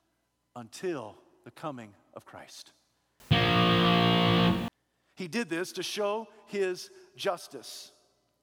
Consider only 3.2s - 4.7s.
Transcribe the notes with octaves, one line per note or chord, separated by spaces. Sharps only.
F3 A#3